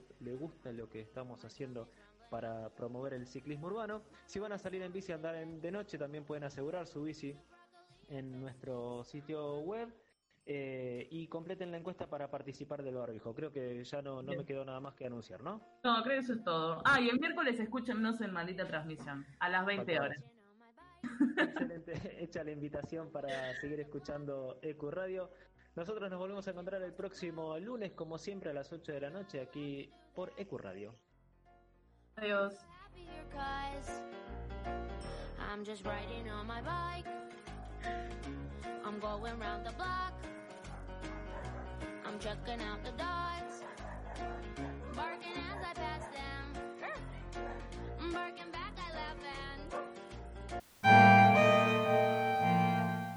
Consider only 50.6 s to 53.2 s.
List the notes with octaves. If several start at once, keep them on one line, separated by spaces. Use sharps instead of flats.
A2 G3 A#3 G5
A#2 A3 D#5
A#2 A3 G5
A2 F3 A#3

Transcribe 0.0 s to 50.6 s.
les gusta lo que estamos haciendo para promover el ciclismo urbano. Si van a salir en bici a andar de noche, también pueden asegurar su bici en nuestro sitio web. Eh, y completen la encuesta para participar del barbijo. Creo que ya no, no me quedó nada más que anunciar, ¿no? No, creo que eso es todo. Ah, y el miércoles escúchennos en Maldita Transmisión, a las 20 horas. Excelente, hecha la invitación para seguir escuchando EQ Radio. Nosotros nos volvemos a encontrar el próximo lunes, como siempre, a las 8 de la noche, aquí por EQ Radio. Adiós. I'm just riding on my bike. I'm going round the block. I'm checking out the dogs. Barking as I pass them. Barking back, I laugh and